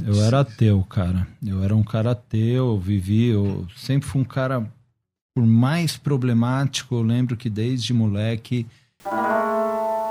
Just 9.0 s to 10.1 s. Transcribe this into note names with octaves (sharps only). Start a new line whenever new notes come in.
G3
A2
A#3
G#3
A3